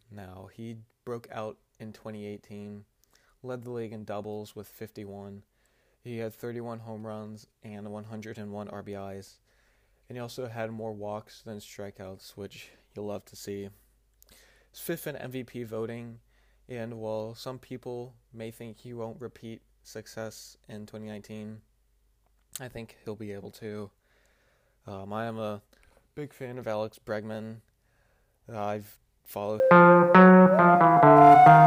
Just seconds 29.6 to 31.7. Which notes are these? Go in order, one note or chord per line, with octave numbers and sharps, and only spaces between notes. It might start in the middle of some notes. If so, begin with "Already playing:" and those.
Already playing: C5
F3
F#3 C#5
F3 F5
E3
D3 E5
F5
F#5
D#3 F5